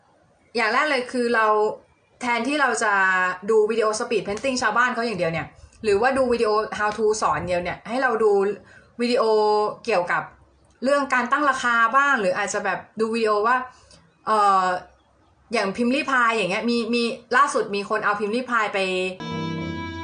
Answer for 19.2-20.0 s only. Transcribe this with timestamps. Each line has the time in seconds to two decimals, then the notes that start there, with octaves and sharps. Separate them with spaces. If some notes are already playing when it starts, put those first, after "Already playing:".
Already playing: E3 A#3 D4 E4
19.31 G2
19.60 F2 E4